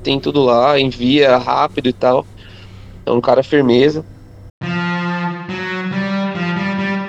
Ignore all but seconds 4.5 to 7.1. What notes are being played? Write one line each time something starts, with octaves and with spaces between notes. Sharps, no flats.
F3
F#3
G3
F3
G3
G3